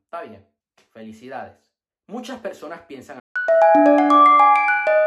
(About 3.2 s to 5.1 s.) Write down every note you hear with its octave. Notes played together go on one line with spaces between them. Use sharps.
F#6
E5
G#5
D4
D5
F#5
D6
C7
G#5
D7
F#6
D#5